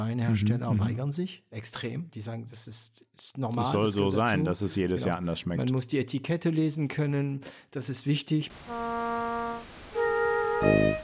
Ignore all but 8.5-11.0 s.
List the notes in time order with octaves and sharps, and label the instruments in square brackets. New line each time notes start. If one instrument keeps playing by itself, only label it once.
[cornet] A#3
[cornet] G#4 [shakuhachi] A#4
[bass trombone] G#1 [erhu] D#5